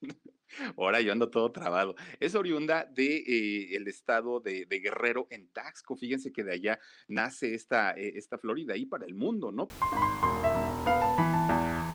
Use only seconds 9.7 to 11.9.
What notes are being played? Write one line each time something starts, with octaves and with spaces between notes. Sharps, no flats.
C6
G#1 B5
C6
E1 C6
E5
E1
B3 F5
A5
E3 B5
A5
E2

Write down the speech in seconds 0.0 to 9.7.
Ahora yo ando todo trabado. Es oriunda de eh, el estado de, Guerrero en Taxco. Fíjense que de allá nace esta, eh, esta flor y de ahí para el mundo, ¿no?